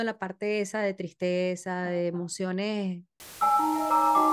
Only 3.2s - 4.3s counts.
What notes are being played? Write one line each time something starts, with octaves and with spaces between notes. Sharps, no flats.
D5 G#5 E6
D#4 E4
D#5 E5 G#5
C#5 D5 G#5 A#5 D6 E6
D#4 F#4 D#5 G5 D6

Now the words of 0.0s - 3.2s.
de la parte esa de tristeza, de emociones